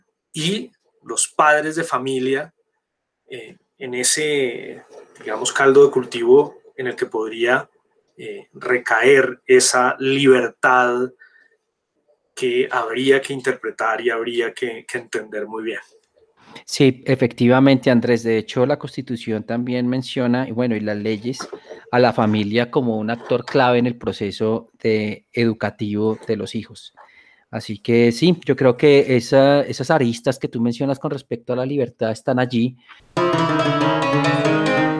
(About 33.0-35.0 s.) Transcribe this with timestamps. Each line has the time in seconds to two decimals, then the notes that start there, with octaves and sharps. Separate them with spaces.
33.17 F3 E4
33.33 E3
33.38 E4
33.49 D#3
33.59 E4
33.65 D3
33.81 D#3 C#4
34.02 C#4
34.13 D3
34.24 E3
34.45 D#3 G#3
34.66 C4
34.77 D#3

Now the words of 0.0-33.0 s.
y los padres de familia eh, en ese, digamos, caldo de cultivo en el que podría eh, recaer esa libertad que habría que interpretar y habría que, entender muy bien. Sí, efectivamente, Andrés. De hecho, la Constitución también menciona, y bueno, y las leyes, a la familia como un actor clave en el proceso de educativo de los hijos. Así que sí, yo creo que esas aristas que tú mencionas con respecto a la libertad están allí